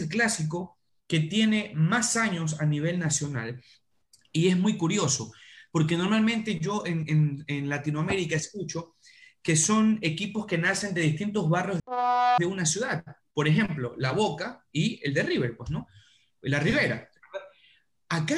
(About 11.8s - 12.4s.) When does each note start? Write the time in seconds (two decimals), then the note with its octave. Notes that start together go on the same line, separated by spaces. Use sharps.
11.89 B3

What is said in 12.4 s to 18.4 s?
de una ciudad. Por ejemplo, La Boca y el de River, pues, ¿no? La Ribera. Acá